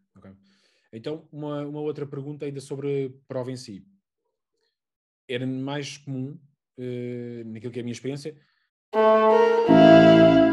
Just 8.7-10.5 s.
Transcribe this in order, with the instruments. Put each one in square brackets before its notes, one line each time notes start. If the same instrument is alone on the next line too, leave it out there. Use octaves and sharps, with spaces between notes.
[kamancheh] A3
A#4
[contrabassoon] A1 [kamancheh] E4 F5